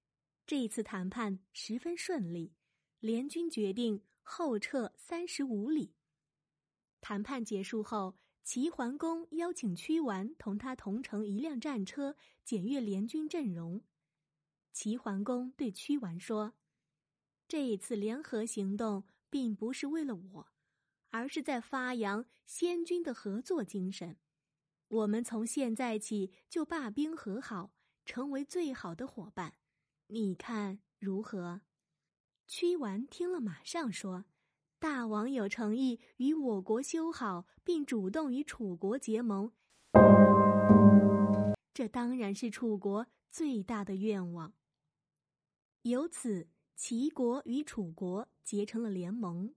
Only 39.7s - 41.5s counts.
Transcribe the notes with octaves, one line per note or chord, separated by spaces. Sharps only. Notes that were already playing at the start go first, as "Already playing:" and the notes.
G#2 G3 C5 D#5
G#2 G3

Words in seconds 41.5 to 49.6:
这当然是楚国最大的愿望。”由此，齐国与楚国结成了联盟。